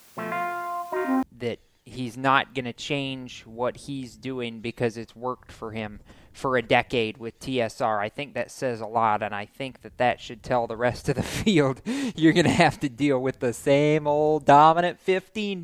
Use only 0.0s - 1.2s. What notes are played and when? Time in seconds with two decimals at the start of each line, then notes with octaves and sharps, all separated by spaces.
0.17 B2 F3 A3
0.32 F4
0.92 D#4 F4 F#4
1.06 C4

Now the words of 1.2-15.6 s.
that he's not going to change what he's doing because it's worked for him for a decade with TSR. I think that says a lot, and I think that that should tell the rest of the field you're going to have to deal with the same old dominant 15